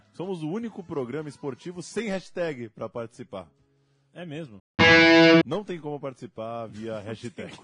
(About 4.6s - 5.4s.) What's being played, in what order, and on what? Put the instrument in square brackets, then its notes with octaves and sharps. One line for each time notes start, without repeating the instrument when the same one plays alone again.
[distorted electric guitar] E3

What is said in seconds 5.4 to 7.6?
Não tem como participar via hashtag.